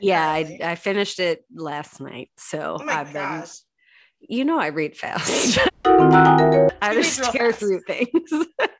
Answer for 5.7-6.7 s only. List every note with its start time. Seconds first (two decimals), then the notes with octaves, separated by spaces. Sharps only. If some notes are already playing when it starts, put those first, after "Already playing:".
5.85 E4 F#4 A4 A#4 F#5 D#6
5.98 D#3 C4 F4
6.11 F#5 G5 A#5 E6 F#6
6.25 G5 G#5 A#5 D#6
6.38 A#4 E5
6.52 A#4 C#5